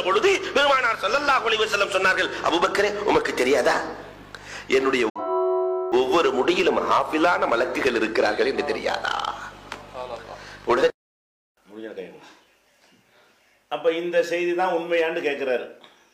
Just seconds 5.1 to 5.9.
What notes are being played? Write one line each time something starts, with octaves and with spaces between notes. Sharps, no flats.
E4 F#4 C5 B5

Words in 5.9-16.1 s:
ஒவ்வொரு முடியிலும் ஹாஃபிலான மலக்குகள் இருக்கிறார்கள் என்று தெரியாதா? உடனே முடிஞ்ச கையில் இந்த செய்தி தான் உண்மையான்னு கேட்கிறாரு